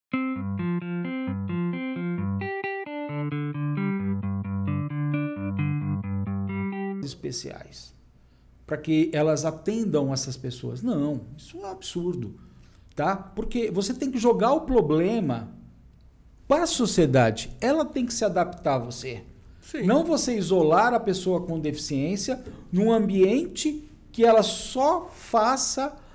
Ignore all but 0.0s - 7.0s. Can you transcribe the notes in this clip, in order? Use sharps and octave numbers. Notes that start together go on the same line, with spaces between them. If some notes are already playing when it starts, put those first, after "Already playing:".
C4
G2
F3
F3
C4
G2
F3
C4
F3
G2
G4
G4
D4
D3
D3
D3
G3
G2
G2
G2
D3
D3
D4
G2
D3
G2
G2
G2
G3
G4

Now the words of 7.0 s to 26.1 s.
especiais para que elas atendam essas pessoas. Não, isso é um absurdo. Tá? Porque você tem que jogar o problema para a sociedade. Ela tem que se adaptar a você. Sim. Não você isolar a pessoa com deficiência num ambiente que ela só faça